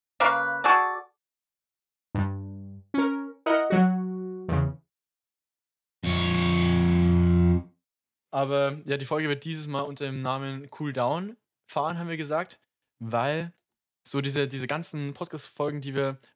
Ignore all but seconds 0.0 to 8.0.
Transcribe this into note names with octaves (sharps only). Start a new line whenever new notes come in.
C#3 A#3 A#4 B4
F#4 G#4 A4 D5
G2
C#4 A#4
E4 A#4 D#5 F#5
F#3 F#4
E2 C#3
F2 C#5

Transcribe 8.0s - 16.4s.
Aber ja, die Folge wird dieses Mal unter dem Namen Cool Down fahren, haben wir gesagt. Weil so diese, diese ganzen Podcast-Folgen, die wir